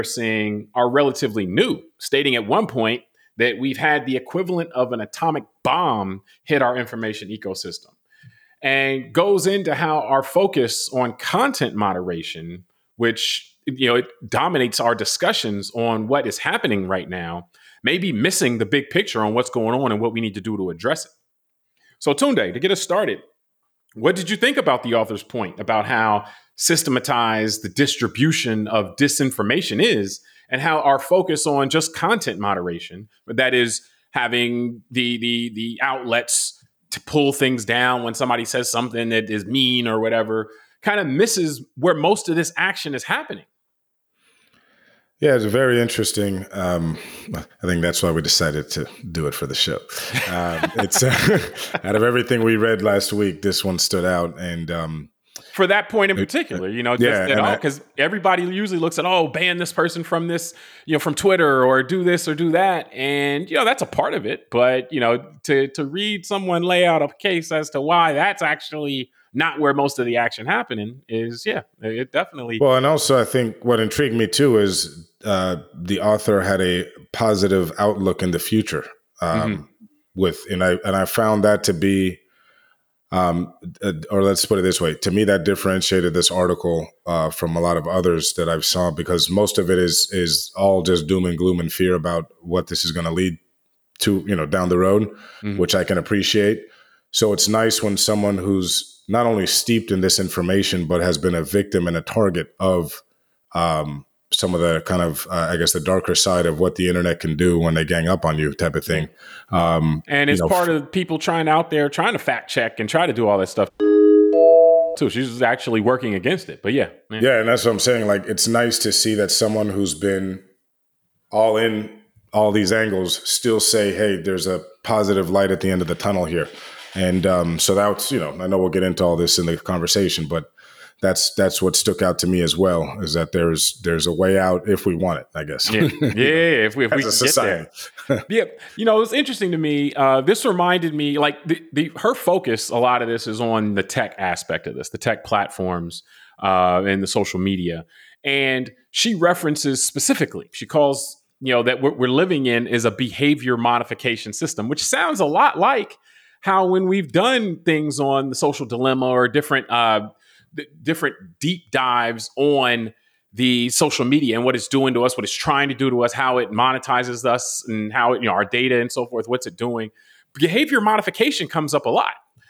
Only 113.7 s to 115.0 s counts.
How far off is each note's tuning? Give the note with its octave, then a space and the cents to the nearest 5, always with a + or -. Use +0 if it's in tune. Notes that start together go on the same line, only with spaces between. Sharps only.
D#4 +0 G#4 +0
B4 +0 E5 +0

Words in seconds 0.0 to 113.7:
seeing are relatively new, stating at one point that we've had the equivalent of an atomic bomb hit our information ecosystem. And goes into how our focus on content moderation which you know it dominates our discussions on what is happening right now may be missing the big picture on what's going on and what we need to do to address it. So tunde to get us started what did you think about the author's point about how systematized the distribution of disinformation is and how our focus on just content moderation, that is having the the the outlets to pull things down when somebody says something that is mean or whatever, kind of misses where most of this action is happening. Yeah, it's very interesting. Um, I think that's why we decided to do it for the show. Um, it's uh, out of everything we read last week, this one stood out, and um, for that point in particular, you know, yeah, because everybody usually looks at, oh, ban this person from this, you know, from Twitter or do this or do that, and you know that's a part of it. But you know, to to read someone lay out a case as to why that's actually not where most of the action happening is, yeah, it definitely. Well, and also I think what intrigued me too is uh, the author had a positive outlook in the future. Um, mm-hmm. With and I and I found that to be um, uh, or let's put it this way to me that differentiated this article uh, from a lot of others that i've saw because most of it is is all just doom and gloom and fear about what this is going to lead to you know down the road mm-hmm. which i can appreciate so it's nice when someone who's not only steeped in this information but has been a victim and a target of um, some of the kind of uh, I guess the darker side of what the internet can do when they gang up on you, type of thing. Um, and it's you know, part of people trying out there trying to fact check and try to do all that stuff